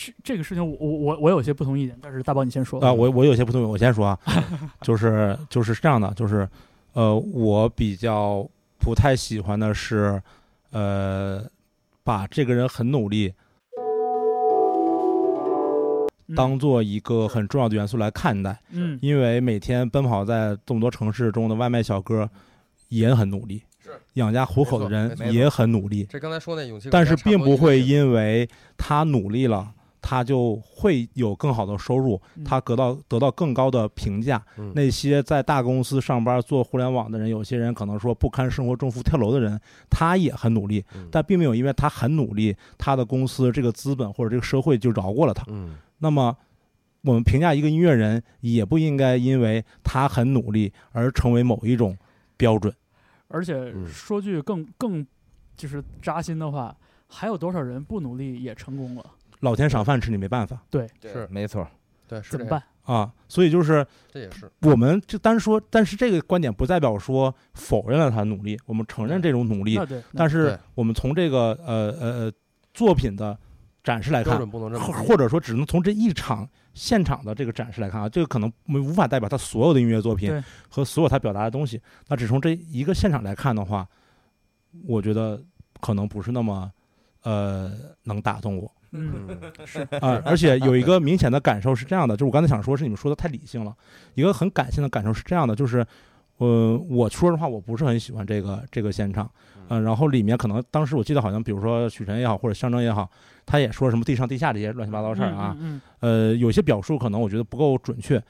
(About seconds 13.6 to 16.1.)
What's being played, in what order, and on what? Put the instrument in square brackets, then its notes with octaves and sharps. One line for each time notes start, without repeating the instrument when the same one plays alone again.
[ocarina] B4
[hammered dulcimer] B3 [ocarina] A4
[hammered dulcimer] B3 [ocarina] A4
[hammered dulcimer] E3 [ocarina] G4
[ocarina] E4
[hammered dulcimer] E3
[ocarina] F#4
[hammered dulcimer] E3 [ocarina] G4
[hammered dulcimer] D3
[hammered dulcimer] E3 [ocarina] F#4
[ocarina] G4
A4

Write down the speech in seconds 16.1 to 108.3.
当做一个很重要的元素来看待，嗯。因为每天奔跑在这么多城市中的外卖小哥也很努力，是。养家糊口的人也很努力，这刚才说那勇气，但是并不会因因为他努力了。他就会有更好的收入，嗯他得到得到更高的评价，嗯那些在大公司上班做互联网的人，有些人可能说不堪生活重负跳楼的人，他也很努力，嗯但并没有因为他很努力，他的公司这个资本或者这个社会就饶过了他。嗯那么，我们评价一个音乐人，也不应该因为他很努力而成为某一种标准。而且嗯说句更更就是扎心的话，还有多少人不努力也成功了？老天赏饭吃，你没办法对，是没错，对是怎么？办？啊。所以就是这也是我们就单说，但是这个观点不代表说否认了他努力，我们承认这种努力那，对，但是我们从这个呃呃呃作品的展示来看，标准不能这么或或者说只能从这一场现场的这个展示来看啊，这个可能没无法代表他所有的音乐作品和所有他表达的东西。那只从这一个现场来看的话，我觉得可能不是那么呃能打动我嗯是 啊、而且有一个明显的感受是这样的，就是我刚才想说是你们说的太理性了，一个很感性的感受是这样的，就是。呃，我说实话，我不是很喜欢这个这个现场，嗯、然后里面可能当时我记得好像，比如说许晨也好，或者象征也好，他也说什么地上地下这些乱七八糟事儿啊，嗯呃，有些表述可能我觉得不够准确。